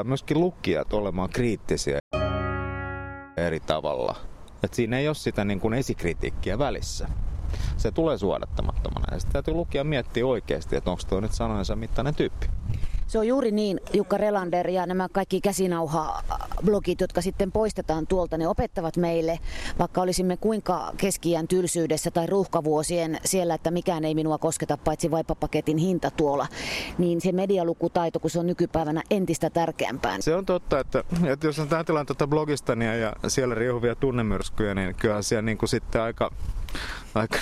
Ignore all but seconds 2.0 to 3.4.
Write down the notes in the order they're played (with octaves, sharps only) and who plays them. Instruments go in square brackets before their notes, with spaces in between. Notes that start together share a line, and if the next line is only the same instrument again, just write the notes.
[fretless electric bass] C#2 G2 [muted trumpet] C#4 [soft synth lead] F#4 [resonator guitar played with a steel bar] D#5